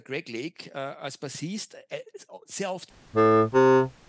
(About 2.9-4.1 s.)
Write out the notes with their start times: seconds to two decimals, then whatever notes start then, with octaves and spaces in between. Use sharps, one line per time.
3.16 A2
3.54 C3